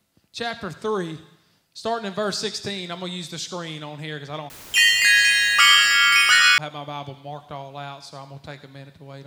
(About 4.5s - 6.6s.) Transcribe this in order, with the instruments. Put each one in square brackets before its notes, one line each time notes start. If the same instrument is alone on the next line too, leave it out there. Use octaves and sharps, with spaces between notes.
[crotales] A#6 B6 D#7 F7 G7
G#6 C7
D#7
D6 D#6 F6 B6 C#7 G7
C#7 D#7
D#6 F#6 A6 A#6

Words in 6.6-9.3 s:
have my Bible marked all out, so I'm going to take a minute to wait